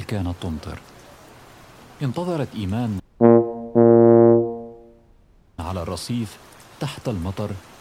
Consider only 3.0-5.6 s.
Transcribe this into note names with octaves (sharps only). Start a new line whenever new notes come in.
A#2
A#2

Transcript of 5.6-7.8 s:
على الرصيف تحت المطر